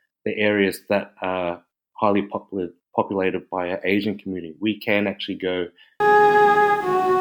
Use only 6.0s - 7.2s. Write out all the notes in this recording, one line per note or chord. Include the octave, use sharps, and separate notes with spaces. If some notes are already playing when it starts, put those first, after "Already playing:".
Already playing: G#4
F#4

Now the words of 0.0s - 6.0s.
the areas that are highly popular, populated by our Asian community. We can actually go